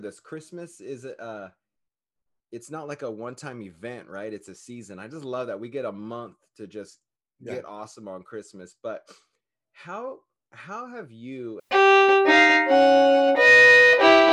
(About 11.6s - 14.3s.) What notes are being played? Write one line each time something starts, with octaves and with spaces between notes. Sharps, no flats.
G4
D#4 F5
C#4 F#5
B4 D#5
E4 G4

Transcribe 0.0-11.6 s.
this. Christmas is uh it's not like a one-time event right? It's a season. I just love that we get a month to just yeah. get awesome on christmas. But how how have you